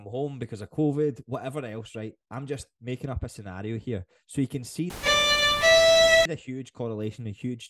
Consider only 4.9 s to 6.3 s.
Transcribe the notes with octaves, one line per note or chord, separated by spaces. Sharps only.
D5
E5